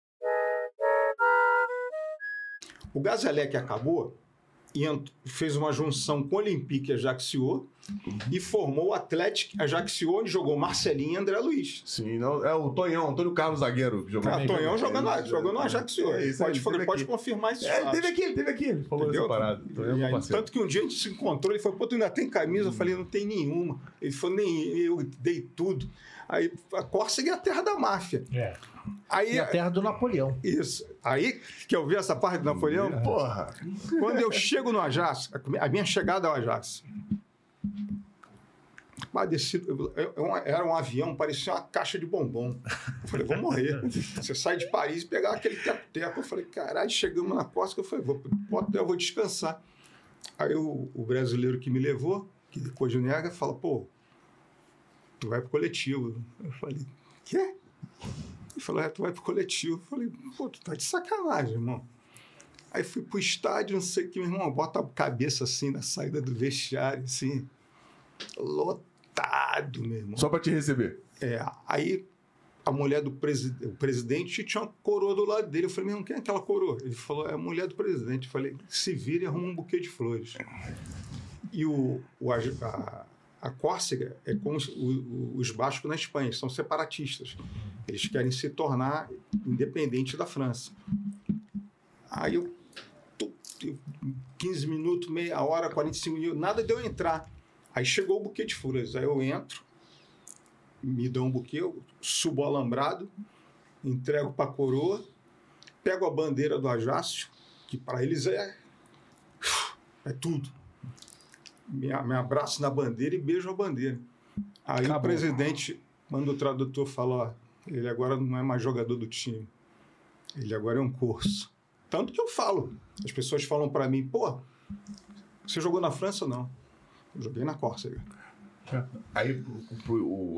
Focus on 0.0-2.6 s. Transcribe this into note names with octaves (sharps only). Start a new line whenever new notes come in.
G#4 A4 B4 D#5
A4 A#4 C#5 D#5
G#4 B4 A#5 F6
B4
D#5
G#6